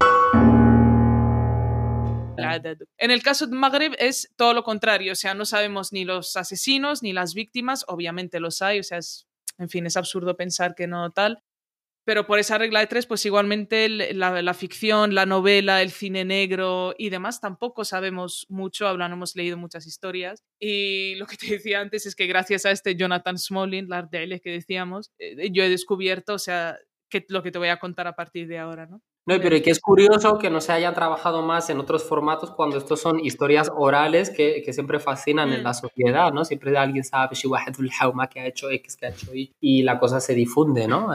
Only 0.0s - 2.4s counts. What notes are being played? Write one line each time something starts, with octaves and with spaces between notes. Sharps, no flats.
B4 C#6 E6 F#6
D#1 A#1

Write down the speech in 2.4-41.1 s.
En el caso de Magreb es todo lo contrario, o sea, no sabemos ni los asesinos ni las víctimas, obviamente los hay, o sea, es, en fin, es absurdo pensar que no tal. Pero por esa regla de tres, pues igualmente la, ficción, la novela, el cine negro y demás tampoco sabemos mucho, hablan, hemos leído muchas historias. Y lo que te decía antes es que gracias a este Jonathan Smolin, la Ardele que decíamos, eh, yo he descubierto, o sea, que, lo que te voy a contar a partir de ahora, ¿no? No, pero que es curioso que no se hayan trabajado más en otros formatos cuando estos son historias orales que, que siempre fascinan en la mm. sociedad, ¿no? Siempre alguien sabe que ha hecho X, que ha hecho Y, y la cosa se difunde, ¿no?